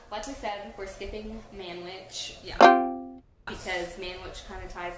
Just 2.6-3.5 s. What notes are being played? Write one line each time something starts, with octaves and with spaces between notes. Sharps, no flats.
C4 F4 G4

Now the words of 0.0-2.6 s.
like we said, we're skipping Manwich Yes.